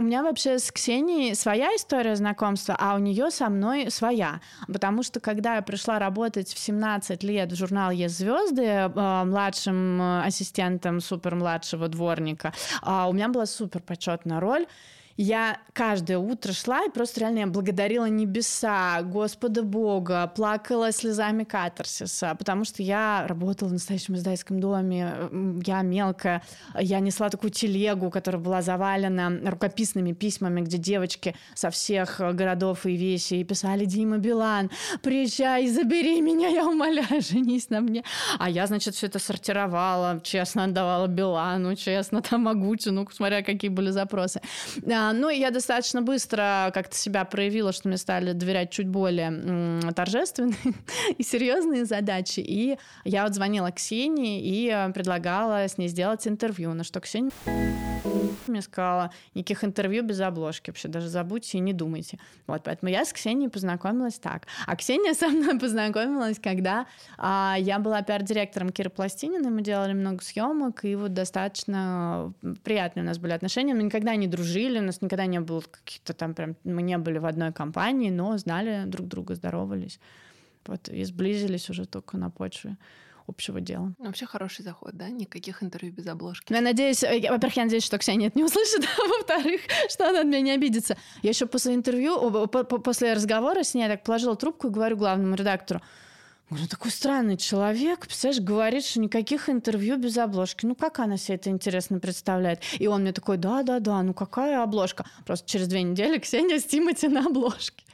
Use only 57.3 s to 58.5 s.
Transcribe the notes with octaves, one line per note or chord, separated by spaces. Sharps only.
A#1 G#3 B3 E4 G#5 B6
G3 G#3 E4 B4